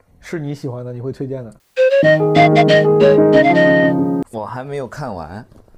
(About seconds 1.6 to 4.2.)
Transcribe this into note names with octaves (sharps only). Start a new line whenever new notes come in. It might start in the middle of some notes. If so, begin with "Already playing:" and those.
C5
C#5
D#3 D#5
G#4
D#3 F5
G#3 F5
D#3 D#5
G#4
G#3 C#5
D#4
C#3 D#5
F5
F3
D#5
C#3
C#3
C#3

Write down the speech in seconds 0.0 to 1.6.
是你喜欢的，你会推荐的。